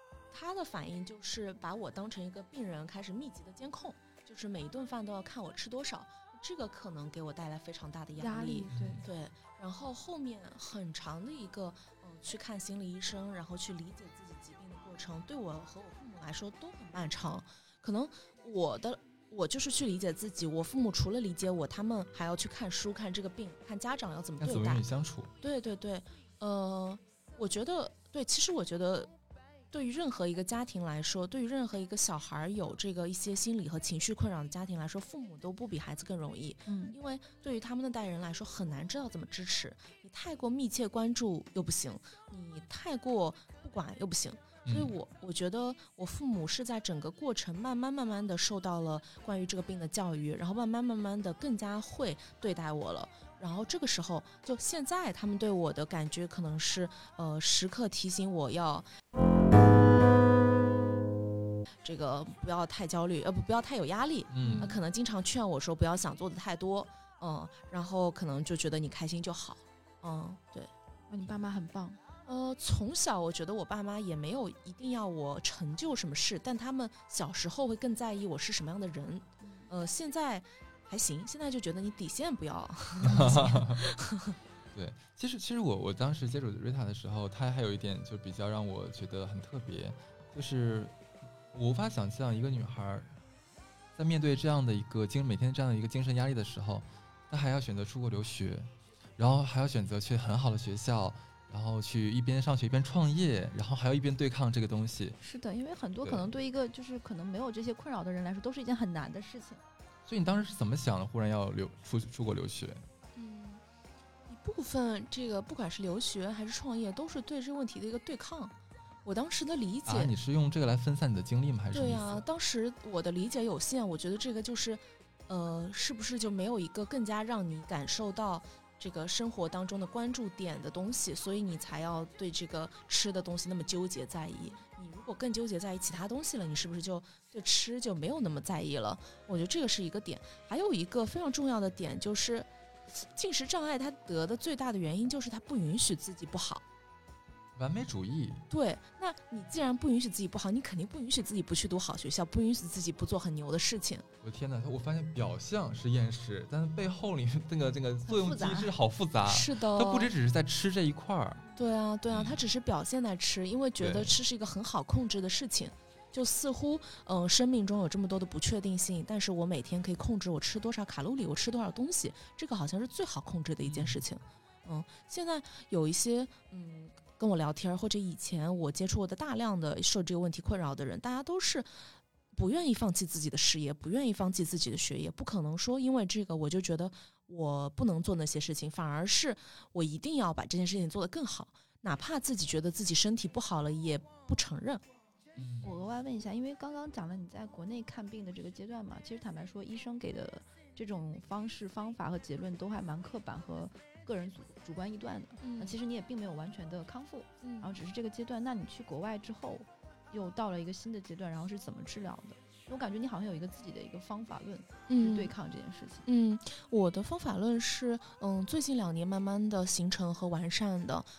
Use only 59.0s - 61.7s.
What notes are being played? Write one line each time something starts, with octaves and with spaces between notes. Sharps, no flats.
F1 C3
G#2 B3
G#2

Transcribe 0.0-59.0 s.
他的反应就是把我当成一个病人，开始密集的监控，就是每一顿饭都要看我吃多少。这个可能给我带来非常大的压力，对对。然后后面很长的一个，呃，去看心理医生，然后去理解自己疾病的过程，对我和我父母来说都很漫长。可能我的我就是去理解自己，我父母除了理解我，他们还要去看书，看这个病，看家长要怎么对待，相处。对对对，呃，我觉得对，其实我觉得。对于任何一个家庭来说，对于任何一个小孩有这个一些心理和情绪困扰的家庭来说，父母都不比孩子更容易。嗯，因为对于他们那代人来说，很难知道怎么支持你。太过密切关注又不行，你太过不管又不行。所以我我觉得我父母是在整个过程慢慢慢慢的受到了关于这个病的教育，然后慢慢慢慢的更加会对待我了。然后这个时候，就现在他们对我的感觉可能是，呃，时刻提醒我要